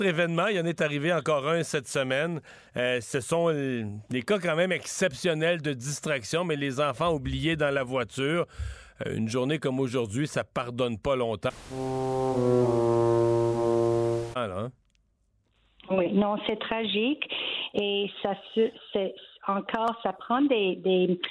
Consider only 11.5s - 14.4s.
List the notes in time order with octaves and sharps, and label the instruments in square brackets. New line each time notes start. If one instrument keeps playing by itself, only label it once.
[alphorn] C3
B2
A#2
A#2